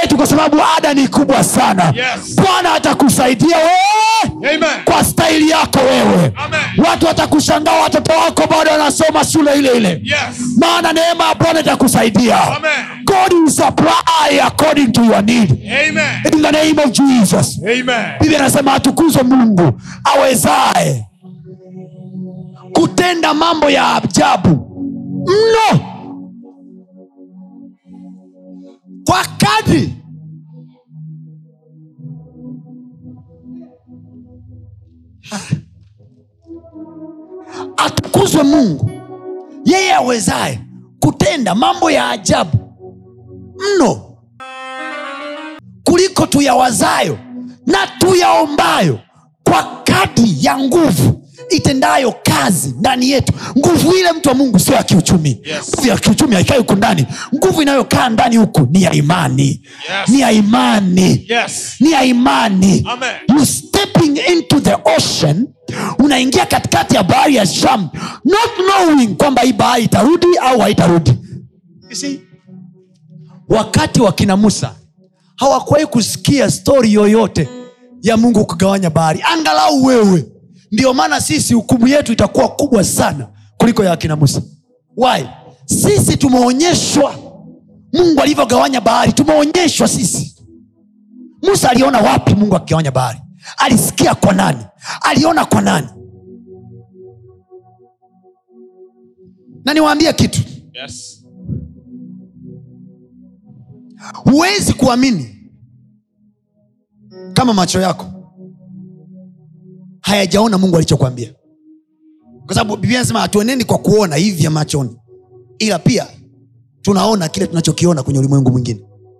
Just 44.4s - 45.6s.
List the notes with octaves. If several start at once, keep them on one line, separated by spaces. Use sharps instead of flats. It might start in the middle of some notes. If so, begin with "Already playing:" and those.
Already playing: C4
D#4
D4
C#4
D4
D#4